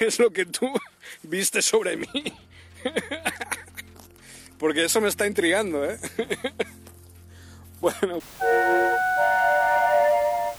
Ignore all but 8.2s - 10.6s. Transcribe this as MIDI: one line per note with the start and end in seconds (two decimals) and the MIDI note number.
8.42 8.94 65
8.42 8.94 70
8.42 8.94 73
8.42 10.13 78
9.17 10.49 74
9.17 10.49 77
9.17 10.49 82